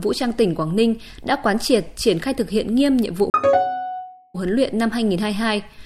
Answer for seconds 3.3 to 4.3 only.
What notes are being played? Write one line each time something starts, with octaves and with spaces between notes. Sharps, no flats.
D#6
C#5
F#5